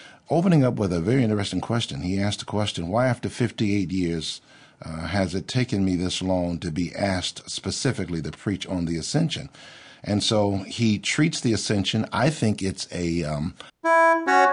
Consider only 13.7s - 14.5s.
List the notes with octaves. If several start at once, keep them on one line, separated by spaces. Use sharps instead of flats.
E4
C#4 F#4 C#5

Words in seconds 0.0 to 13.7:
opening up with a very interesting question. He asked the question, why after 58 years uh, has it taken me this long to be asked specifically to preach on the ascension? And so he treats the ascension. I think it's a um,